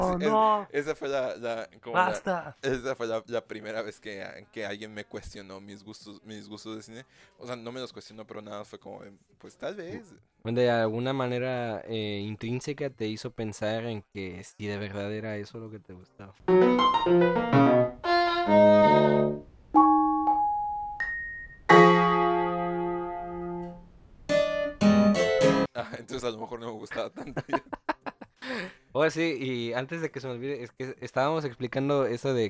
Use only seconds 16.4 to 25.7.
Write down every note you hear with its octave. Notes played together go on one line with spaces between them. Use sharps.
F#3
B3
C6
A#5
F3
B4
A#3
C#3
B2
F4
G#2 D#4
D2
D#4 G#5 C#6
G#5
A#6
F3 G#4 C#6 A#6 B6
D4 D5 D#5
G2 B2 G3 G#3 D#5
A4 C5 C#5 E5 F#5
C#3 F3 G#3 A#3 C4 E4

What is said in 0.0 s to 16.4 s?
Es- no. Esa fue la, la- como la- Basta. esa fue la, la primera vez que, que alguien me cuestionó mis gustos, mis gustos de cine. O sea, no me los cuestionó, pero nada, fue como, pues tal vez. De alguna manera eh, intrínseca te hizo pensar en que si de verdad era eso lo que te gustaba.